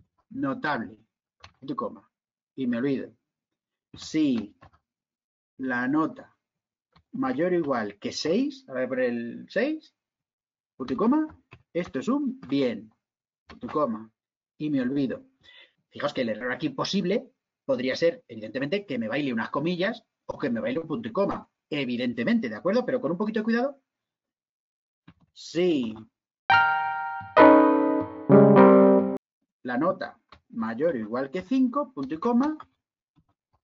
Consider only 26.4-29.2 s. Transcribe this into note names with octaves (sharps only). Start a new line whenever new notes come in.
G5 A#5 F6
C#4 D#4 A4 B4 D#5
C#3 G3 G#3
G3 C4 A#4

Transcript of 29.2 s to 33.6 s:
la nota mayor o igual que 5, punto y coma,